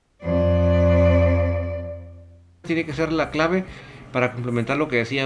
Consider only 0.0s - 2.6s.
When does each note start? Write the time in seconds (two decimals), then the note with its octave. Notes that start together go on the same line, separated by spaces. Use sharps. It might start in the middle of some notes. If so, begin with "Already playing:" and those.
0.22 F2 D5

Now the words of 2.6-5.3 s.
tiene que ser la clave para complementar lo que decía